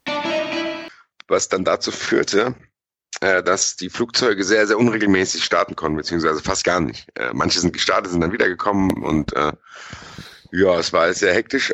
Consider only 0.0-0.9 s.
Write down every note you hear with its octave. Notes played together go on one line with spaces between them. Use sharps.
D4
E4
D#4
E4